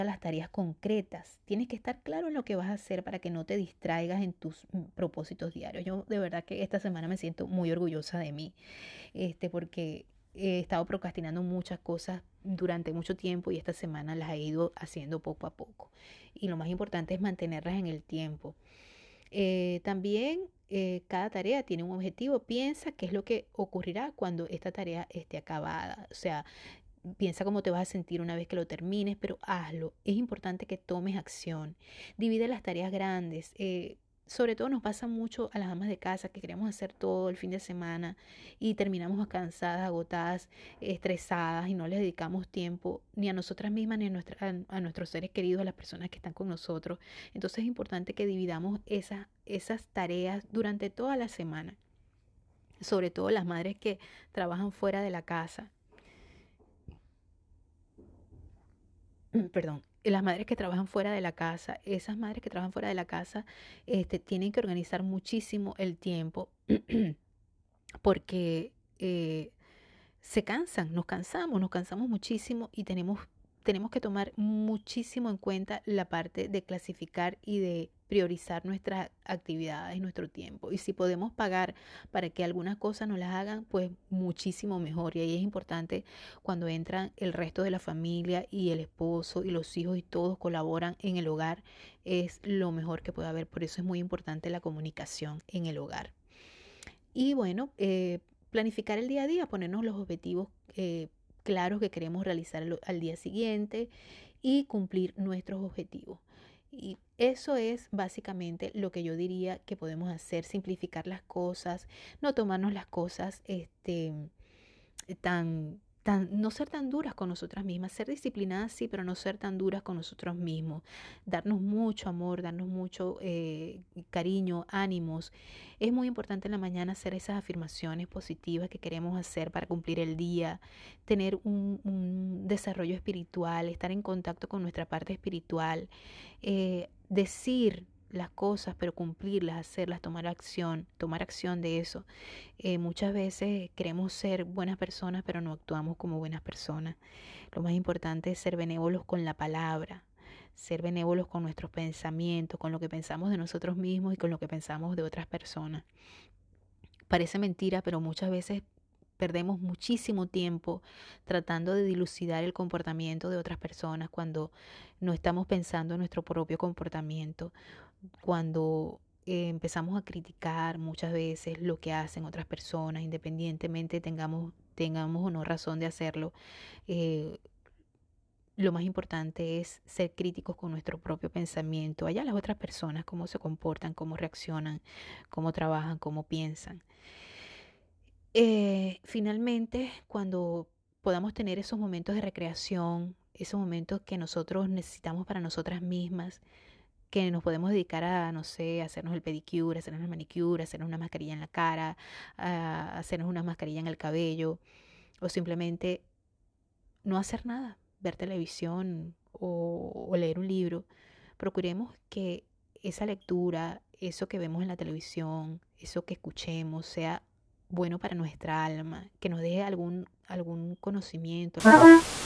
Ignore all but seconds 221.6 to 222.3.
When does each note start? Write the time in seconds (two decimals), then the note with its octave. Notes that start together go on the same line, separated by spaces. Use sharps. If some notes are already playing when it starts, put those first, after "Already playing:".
221.65 A3
221.70 D#4
221.76 B2
221.81 E4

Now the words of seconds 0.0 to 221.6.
las tareas concretas. Tienes que estar claro en lo que vas a hacer para que no te distraigas en tus mm, propósitos diarios. Yo de verdad que esta semana me siento muy orgullosa de mí, este, porque he estado procrastinando muchas cosas durante mucho tiempo y esta semana las he ido haciendo poco a poco. Y lo más importante es mantenerlas en el tiempo. Eh, también eh, cada tarea tiene un objetivo. Piensa qué es lo que ocurrirá cuando esta tarea esté acabada. O sea, piensa cómo te vas a sentir una vez que lo termines, pero hazlo. Es importante que tomes acción. Divide las tareas grandes. Eh, sobre todo nos pasa mucho a las amas de casa que queremos hacer todo el fin de semana y terminamos cansadas, agotadas, estresadas y no les dedicamos tiempo ni a nosotras mismas ni a, a, nuestros seres queridos, a las personas que están con nosotros. Entonces es importante que dividamos esas, esas tareas durante toda la semana. Sobre todo las madres que trabajan fuera de la casa. Perdón, las madres que trabajan fuera de la casa, esas madres que trabajan fuera de la casa, este, tienen que organizar muchísimo el tiempo porque eh, se cansan, nos cansamos, nos cansamos muchísimo y tenemos, tenemos que tomar muchísimo en cuenta la parte de clasificar y de priorizar nuestras actividades nuestro tiempo. Y si podemos pagar para que algunas cosas nos las hagan, pues muchísimo mejor. Y ahí es importante cuando entran el resto de la familia y el esposo y los hijos y todos colaboran en el hogar, es lo mejor que puede haber. Por eso es muy importante la comunicación en el hogar. Y bueno, eh, planificar el día a día, ponernos los objetivos eh, claros que queremos realizar al día siguiente y cumplir nuestros objetivos. Y eso es básicamente lo que yo diría que podemos hacer, simplificar las cosas, no tomarnos las cosas este, tan no ser tan duras con nosotras mismas, ser disciplinadas sí, pero no ser tan duras con nosotros mismos, darnos mucho amor, darnos mucho eh, cariño, ánimos. Es muy importante en la mañana hacer esas afirmaciones positivas que queremos hacer para cumplir el día, tener un, desarrollo espiritual, estar en contacto con nuestra parte espiritual, eh, decir las cosas, pero cumplirlas, hacerlas, tomar acción, tomar acción de eso. Eh, muchas veces queremos ser buenas personas, pero no actuamos como buenas personas. Lo más importante es ser benévolos con la palabra, ser benévolos con nuestros pensamientos, con lo que pensamos de nosotros mismos y con lo que pensamos de otras personas. Parece mentira, pero muchas veces perdemos muchísimo tiempo tratando de dilucidar el comportamiento de otras personas cuando no estamos pensando en nuestro propio comportamiento, cuando eh, empezamos a criticar muchas veces lo que hacen otras personas, independientemente tengamos, tengamos o no razón de hacerlo. Eh, lo más importante es ser críticos con nuestro propio pensamiento, allá las otras personas, cómo se comportan, cómo reaccionan, cómo trabajan, cómo piensan. Eh, finalmente, cuando podamos tener esos momentos de recreación, esos momentos que nosotros necesitamos para nosotras mismas, que nos podemos dedicar a, no sé, hacernos el pedicure, hacernos la manicure, hacernos una mascarilla en la cara, a hacernos una mascarilla en el cabello, o simplemente no hacer nada, ver televisión o leer un libro. Procuremos que esa lectura, eso que vemos en la televisión, eso que escuchemos, sea bueno para nuestra alma, que nos deje algún, algún conocimiento,